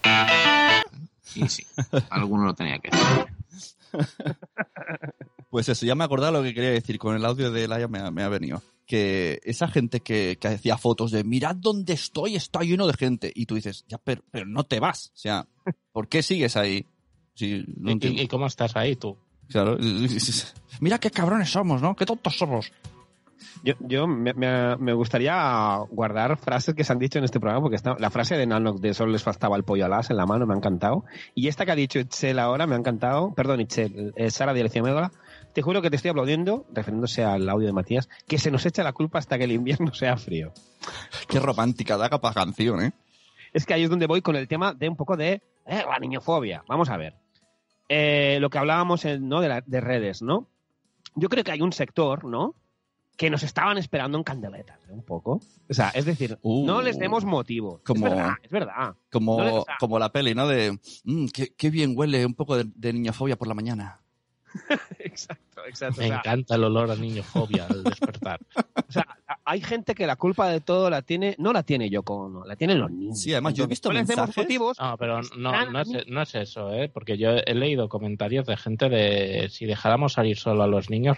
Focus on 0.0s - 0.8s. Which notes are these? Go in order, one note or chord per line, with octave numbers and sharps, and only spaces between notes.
A2
B4 E5
D4
E4 A4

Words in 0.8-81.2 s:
Y sí, alguno lo tenía que hacer. Pues eso, ya me acordaba lo que quería decir. Con el audio de Laia me, me ha venido. Que esa gente que, que hacía fotos de mirad dónde estoy, está lleno de gente. Y tú dices, ya, pero, pero no te vas. O sea, ¿por qué sigues ahí? Sí, no ¿Y, entiendo. y- cómo estás ahí tú? Claro. Mira qué cabrones somos, ¿no? Qué tontos somos. Yo, yo me, me- me gustaría guardar frases que se han dicho en este programa, porque está, la frase de Nanoc de solo les faltaba el pollo alas en la mano me ha encantado. Y esta que ha dicho Itzel ahora me ha encantado. Perdón, Itzel, eh, Sara de Médola. Te juro que te estoy aplaudiendo, refiriéndose al audio de Matías, que se nos echa la culpa hasta que el invierno sea frío. Qué romántica, da capa canción, ¿eh? Es que ahí es donde voy con el tema de un poco de eh, la niñofobia. Vamos a ver. Eh, lo que hablábamos en, ¿no? de, la- de redes, ¿no? Yo creo que hay un sector, ¿no? Que nos estaban esperando en candeletas, ¿eh? un poco. O sea, es decir, Uh. no les demos motivos. Como- Es verdad, es verdad. Como, No le- o sea- como la peli, ¿no? De, "Mm, qué, qué bien huele un poco de, de niñofobia por la mañana. exacto, exacto. Me O sea, encanta el olor a niñofobia al despertar. o sea, hay gente que la culpa de todo la tiene, no la tiene yo como, la tienen los niños. Sí, además, yo he visto no mensajes- motivos. No, pero no, no, es, no es eso, ¿eh? Porque yo he leído comentarios de gente de si dejáramos salir solo a los niños